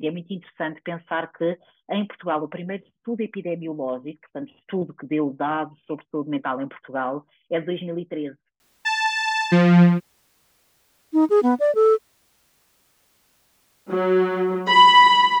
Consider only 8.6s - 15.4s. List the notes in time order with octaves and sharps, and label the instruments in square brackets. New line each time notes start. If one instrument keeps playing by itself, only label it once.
[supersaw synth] A5
F3
[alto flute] D#4
G#4
B3
D5
A4
[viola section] F#3
B5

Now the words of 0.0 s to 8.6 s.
E é muito interessante pensar que em Portugal o primeiro estudo epidemiológico, portanto estudo que deu dados sobre saúde mental em Portugal, é de 2013.